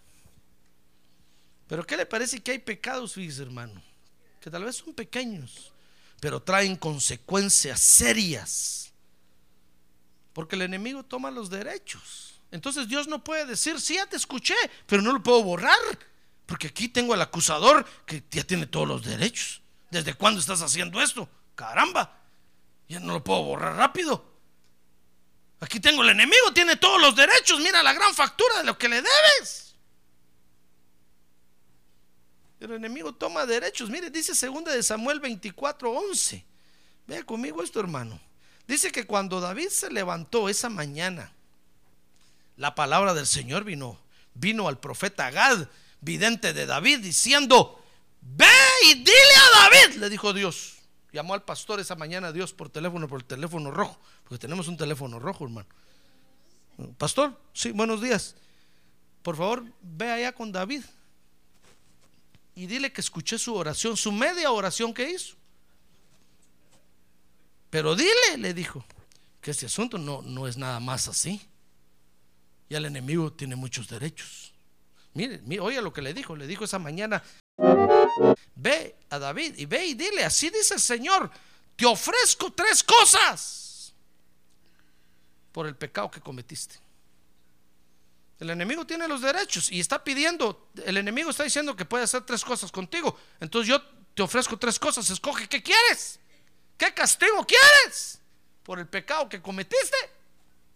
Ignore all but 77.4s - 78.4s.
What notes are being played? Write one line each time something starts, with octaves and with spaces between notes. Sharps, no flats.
F3 G3 C4 F4 F#4 D#5
G2 A#3 G4
F#4 G#4 A4 D5 F#5 G#5
A#5
C3 G#3 C#4 F#4 A4 A#4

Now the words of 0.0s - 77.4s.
Pero ¿qué le parece que hay pecados, fíjese hermano? Que tal vez son pequeños. pero traen consecuencias serias. Porque el enemigo toma los derechos. Entonces Dios no puede decir, sí, ya te escuché, pero no lo puedo borrar. Porque aquí tengo al acusador que ya tiene todos los derechos. ¿Desde cuándo estás haciendo esto? Caramba, ya no lo puedo borrar rápido. Aquí tengo el enemigo, tiene todos los derechos. Mira la gran factura de lo que le debes. El enemigo toma derechos. Mire, dice segunda de Samuel 24, 11. Vea conmigo esto, hermano. Dice que cuando David se levantó esa mañana, la palabra del Señor vino, vino al profeta Gad, vidente de David, diciendo, ve y dile a David, le dijo Dios. Llamó al pastor esa mañana Dios por teléfono, por el teléfono rojo, porque tenemos un teléfono rojo, hermano. Pastor, sí, buenos días. Por favor, ve allá con David y dile que escuché su oración, su media oración que hizo. Pero dile, le dijo, que este asunto no, no es nada más así. Y el enemigo tiene muchos derechos. Mire, mire, oiga lo que le dijo. Le dijo esa mañana,